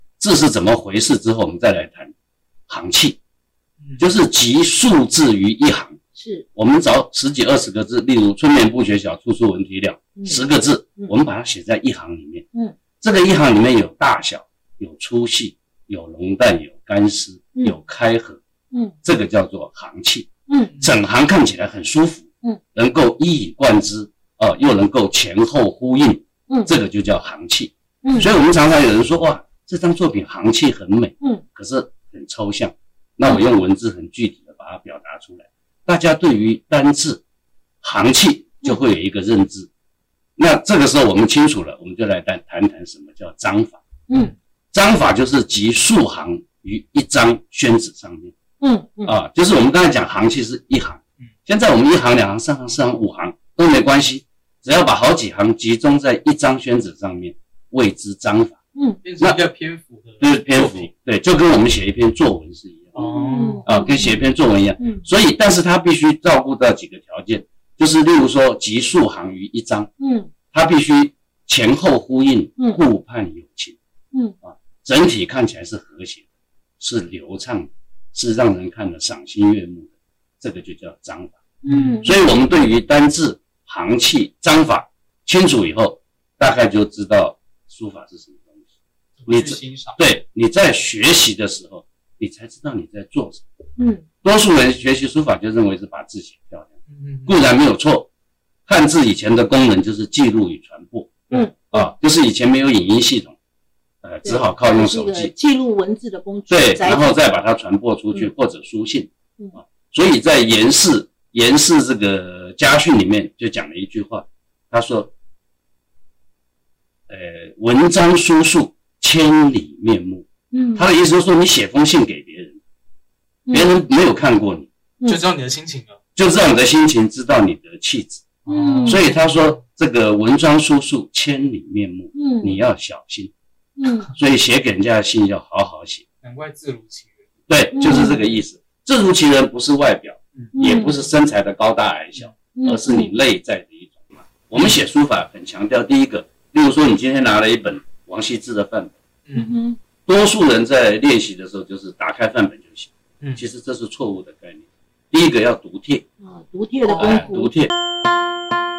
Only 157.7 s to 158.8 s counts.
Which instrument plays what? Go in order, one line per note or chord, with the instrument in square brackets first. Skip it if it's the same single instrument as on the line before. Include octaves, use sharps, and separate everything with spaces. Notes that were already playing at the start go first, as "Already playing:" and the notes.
Already playing: [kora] F4 [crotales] G7
[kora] F4
F4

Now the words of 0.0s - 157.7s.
字是怎么回事之后，我们再来谈行气，嗯就是集数字于一行。是，我们找十几二十个字，例如“春眠不觉晓，处处闻啼鸟”，嗯十个字嗯，我们把它写在一行里面。嗯，这个一行里面有大小，有粗细，有浓淡，有干湿，嗯有开合，嗯这个叫做行气。嗯整行看起来很舒服，嗯，能够一以贯之，哦、又能够前后呼应，嗯这个就叫行气。嗯，所以我们常常有人说，哇，这张作品行气很美，嗯，可是很抽象。那我用文字很具体的把它表达出来，大家对于单字行气就会有一个认知。那这个时候我们清楚了，我们就来谈谈谈什么叫章法。嗯章法就是集数行于一张宣纸上面。嗯嗯啊，就是我们刚才讲行气是一行嗯，现在我们一行、两行、三行、四行、五行都没关系，只要把好几行集中在一张宣纸上面，谓之章法，嗯。变成一个篇幅的就是篇幅对，就跟我们写一篇作文是一样。哦，啊，跟写一篇作文一样。嗯。所以，但是它必须照顾到几个条件，就是例如说集数行于一张，嗯。它必须前后呼应嗯，互盼有情，嗯。啊整体看起来是和谐的，是流畅的，是让人看了赏心悦目的，这个就叫章法。嗯。所以，我们对于单字、行气、章法清楚以后，大概就知道书法是什么。你去欣赏。对，你在学习的时候，你才知道你在做什么。嗯多数人学习书法就认为是把字写漂亮，嗯固然没有错。汉字以前的功能就是记录与传播嗯，啊，就是以前没有影音系统，呃，只好靠用手这个机。记录文字的工具，对，然后再把它传播出去，嗯或者书信嗯啊。所以在严氏严氏这个家训里面就讲了一句话，他说：“呃，文章书数千里面目。”嗯，他的意思就是说，你写封信给别人，嗯别人没有看过你，就知道你的心情了。就知道你的心情，知道你的气质。嗯所以他说这个文章书数千里面目，嗯你要小心。嗯所以写给人家的信要好好写。难怪字如其人。对，嗯就是这个意思。字如其人不是外表，嗯也不是身材的高大矮小，嗯而是你内在的一种嘛。我们写书法很强调第一个，例如说你今天拿了一本王羲之的范本，嗯。哼多数人在练习的时候就是打开范本就行，嗯。其实这是错误的概念。第一个要读帖，啊，读帖的功夫，哎读帖。